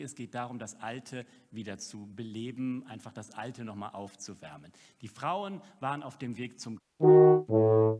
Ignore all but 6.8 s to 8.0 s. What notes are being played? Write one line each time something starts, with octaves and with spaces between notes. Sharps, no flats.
D#3 F#4
A2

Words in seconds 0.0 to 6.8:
es geht darum, das Alte wieder zu beleben, einfach das Alte nochmal aufzuwärmen. Die Frauen waren auf dem Weg zum